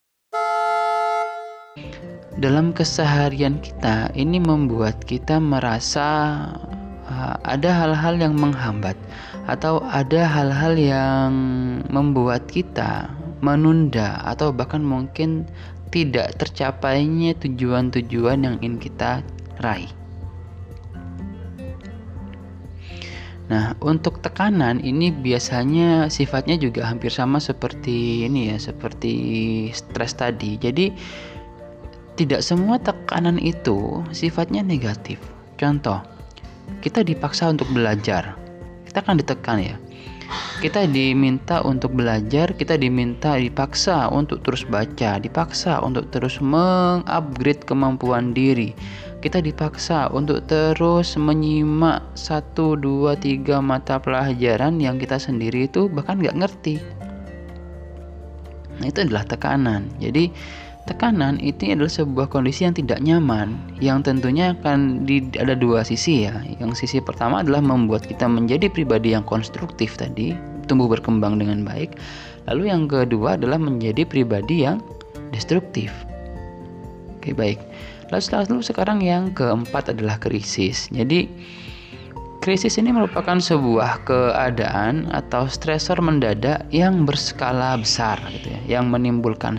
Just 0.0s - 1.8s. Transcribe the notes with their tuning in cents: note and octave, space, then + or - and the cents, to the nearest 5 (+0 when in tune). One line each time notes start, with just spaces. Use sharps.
A4 -30 F5 -20